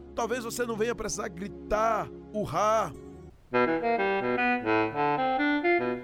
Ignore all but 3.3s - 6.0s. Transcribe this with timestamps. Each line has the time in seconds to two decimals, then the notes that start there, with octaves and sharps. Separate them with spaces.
3.53 B2
3.66 E3
3.82 A#3
3.98 G3
4.21 B2
4.37 B3
4.63 A2
4.92 D3
5.18 C4
5.38 D4
5.63 F4
5.79 B2